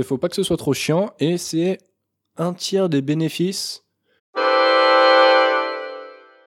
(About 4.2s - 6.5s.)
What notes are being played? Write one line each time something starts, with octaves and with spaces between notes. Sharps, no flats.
D4 E4 G4 A4 B4 C5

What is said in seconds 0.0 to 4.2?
Faut pas que ce soit trop chiant et c'est un tiers des bénéfices